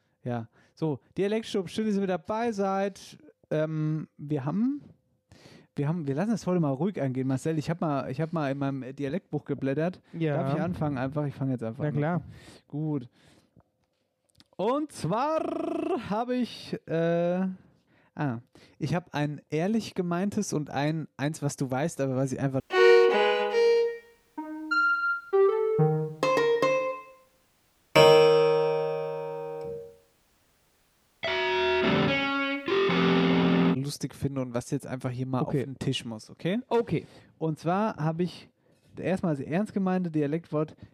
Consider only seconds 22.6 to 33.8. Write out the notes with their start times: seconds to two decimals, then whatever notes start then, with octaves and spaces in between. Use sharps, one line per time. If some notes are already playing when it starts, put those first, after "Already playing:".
22.71 F#4 A#4
23.11 G#3 B4
23.51 A#4
24.37 D#4
24.71 F6
25.33 G4
25.48 A4
25.78 D#3
26.23 C5
26.37 A#4
26.62 C5
27.96 D#3 A#4 C#5
31.24 F#4 E5
31.83 F2 D3 G3 A3 C4
32.08 C#4
32.68 F4 G4
32.89 F3 A3 B3 C4 G4